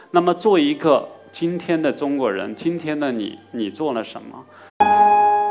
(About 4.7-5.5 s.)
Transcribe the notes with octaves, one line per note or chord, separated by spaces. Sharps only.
G#3 G#5